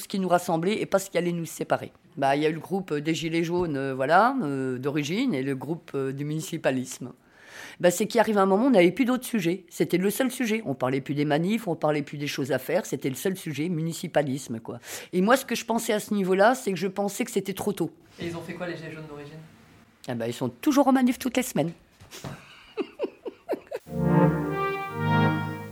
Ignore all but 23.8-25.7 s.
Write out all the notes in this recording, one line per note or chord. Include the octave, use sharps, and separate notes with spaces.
D#2 D3 F3 A#3
G4
G#2 D#3 A#3 A#4